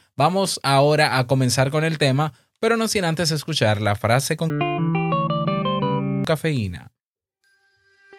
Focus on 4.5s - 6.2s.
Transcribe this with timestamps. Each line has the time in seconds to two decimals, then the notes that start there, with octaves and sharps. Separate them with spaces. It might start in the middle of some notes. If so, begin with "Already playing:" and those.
Already playing: D3
4.61 F4
4.78 E3
4.95 G4
5.12 D2 C#5
5.30 D5
5.47 G3 D5
5.65 C5
5.82 C#3 B4